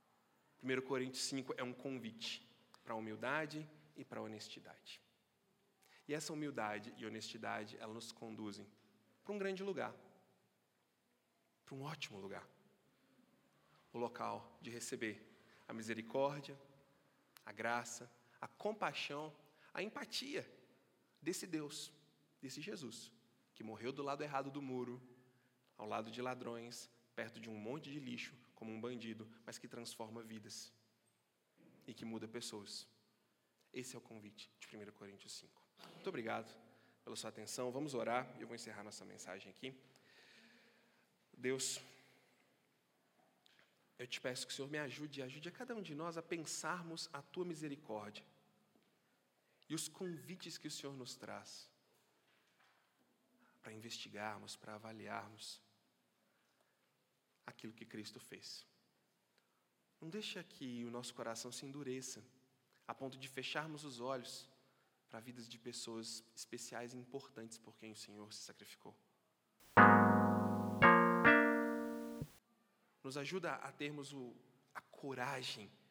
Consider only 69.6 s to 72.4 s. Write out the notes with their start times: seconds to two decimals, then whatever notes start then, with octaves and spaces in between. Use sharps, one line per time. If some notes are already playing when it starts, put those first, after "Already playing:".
69.77 G#2 F#3 G#3 A#3 B3
70.82 F3 A#3 C#5
71.25 A#3 D4 E5